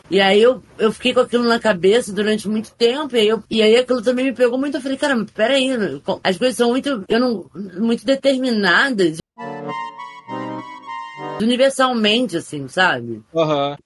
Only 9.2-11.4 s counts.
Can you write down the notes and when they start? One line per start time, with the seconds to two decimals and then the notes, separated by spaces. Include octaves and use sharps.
9.38 D3 F#3 A#3 A5 B5
9.68 A#5 C6
9.98 B5 C#6
10.28 B2 G3 C4 D#4 A#5 C6
10.40 B5
10.48 C6
10.57 B5 C#6
10.82 C#6
10.87 A#5 C6
11.17 D3 G3 B3 D#4